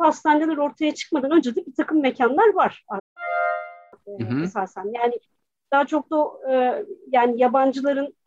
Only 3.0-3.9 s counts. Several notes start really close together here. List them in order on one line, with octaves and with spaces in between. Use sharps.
F5 D#5 C5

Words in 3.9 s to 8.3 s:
e, hı hı. esasen. Yani daha çok da e, yani yabancıların